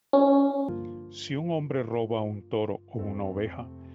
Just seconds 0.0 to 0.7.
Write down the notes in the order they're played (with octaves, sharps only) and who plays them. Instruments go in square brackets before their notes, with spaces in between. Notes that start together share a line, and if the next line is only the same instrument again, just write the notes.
[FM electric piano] C#4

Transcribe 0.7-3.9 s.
Si un hombre roba un toro o una oveja,